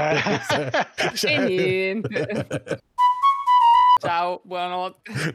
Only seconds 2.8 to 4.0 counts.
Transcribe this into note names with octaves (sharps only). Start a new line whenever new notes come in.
B5
C#6
B5
A#5
B5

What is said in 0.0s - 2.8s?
cioè... niente.